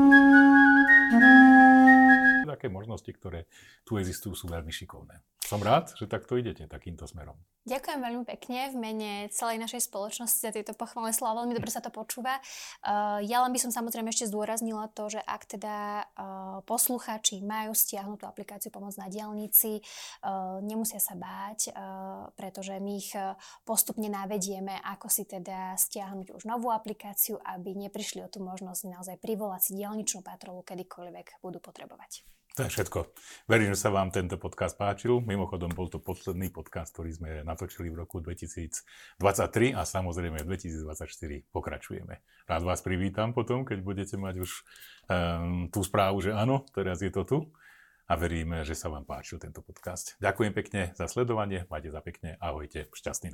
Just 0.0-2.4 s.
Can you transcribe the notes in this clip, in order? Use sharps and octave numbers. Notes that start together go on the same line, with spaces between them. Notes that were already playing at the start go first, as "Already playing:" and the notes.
Already playing: C#4
G#6
F#6
G#6
F#6
G#6
A#6
A#3
C4 G#6
A#6
G#6
G#6